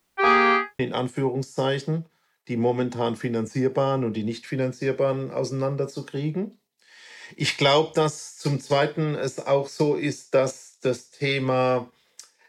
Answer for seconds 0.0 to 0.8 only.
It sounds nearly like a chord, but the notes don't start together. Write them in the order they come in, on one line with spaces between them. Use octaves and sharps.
G4 G#4 A#3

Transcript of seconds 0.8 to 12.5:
in Anführungszeichen, die momentan finanzierbaren und die nicht finanzierbaren auseinanderzukriegen. Ich glaube, dass zum Zweiten es auch so ist, dass das Thema